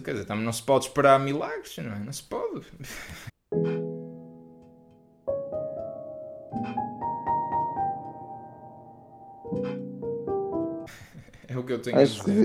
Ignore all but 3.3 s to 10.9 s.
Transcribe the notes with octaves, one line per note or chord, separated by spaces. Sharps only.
E3 G#3 B3 G#4
C#5
D#5
E5
A#2 G#3 B3 G5
G#5
A#5
A#5
A#5
G5
A#4
C#3 G3 B3 B4
A#4
G4
E4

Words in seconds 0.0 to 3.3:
Quer dizer, também não se pode esperar milagres, não é? Não se pode.